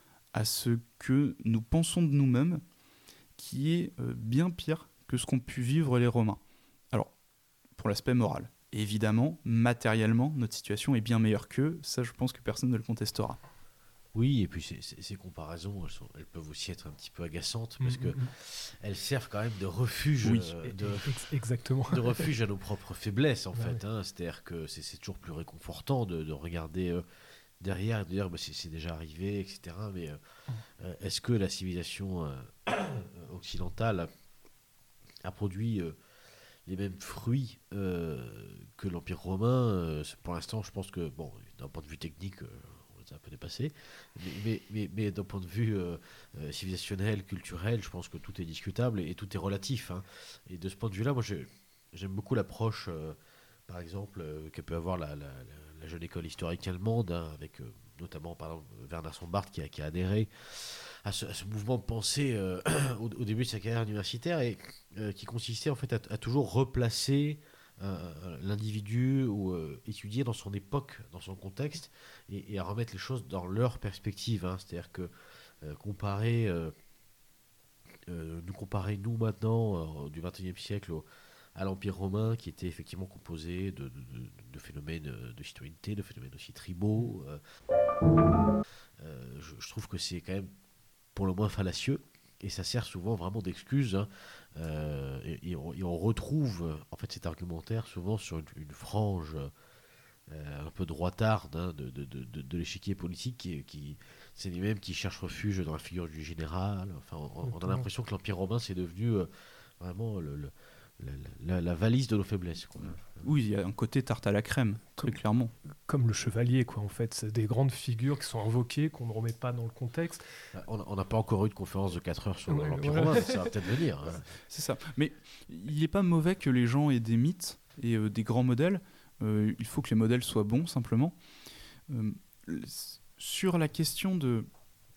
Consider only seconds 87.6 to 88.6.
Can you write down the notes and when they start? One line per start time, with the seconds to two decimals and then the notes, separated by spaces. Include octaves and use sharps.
87.69 C5 D5 F5
87.88 D6
88.01 G1 D#2 E3
88.17 A1 F2 F3 E5 D6
88.32 G#3 F5 A5 D#6
88.47 C#5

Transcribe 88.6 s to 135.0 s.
je, trouve que c'est quand même pour le moins fallacieux et ça sert souvent vraiment d'excuse. Hein. Euh, et, on, retrouve en fait cet argumentaire souvent sur une, frange euh, un peu droitarde hein, de, de, de, de l'échiquier politique qui, qui c'est les mêmes qui cherchent refuge dans la figure du général. Enfin, on, a l'impression que l'Empire romain c'est devenu euh, vraiment le la, valise de nos faiblesses. Oui, il y a un côté tarte à la crème, très clairement. Comme le chevalier, quoi, en fait. C'est des grandes figures qui sont invoquées, qu'on ne remet pas dans le contexte. On n'a pas encore eu de conférence de 4 heures sur l'Empire romain, ça va peut-être venir. Hein. C'est ça. Mais il n'est pas mauvais que les gens aient des mythes et euh, des grands modèles. Euh, il faut que les modèles soient bons, simplement. Euh, sur la question de,